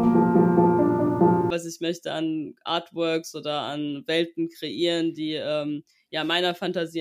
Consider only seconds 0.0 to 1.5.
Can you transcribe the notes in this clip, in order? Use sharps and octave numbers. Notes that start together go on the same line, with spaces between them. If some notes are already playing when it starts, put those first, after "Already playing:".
Already playing: F3 A#3
F3
F3
F3
D4
D4
F3